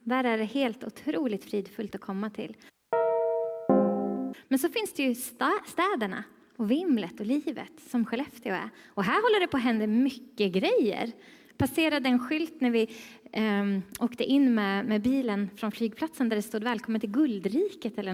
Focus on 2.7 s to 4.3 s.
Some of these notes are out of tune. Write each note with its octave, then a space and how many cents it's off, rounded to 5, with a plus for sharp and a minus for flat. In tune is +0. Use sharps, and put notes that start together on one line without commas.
A#4 +0 E5 -10
G#3 -40 C4 +0 F4 +0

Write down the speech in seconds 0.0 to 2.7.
Där är det helt otroligt fridfullt att komma till.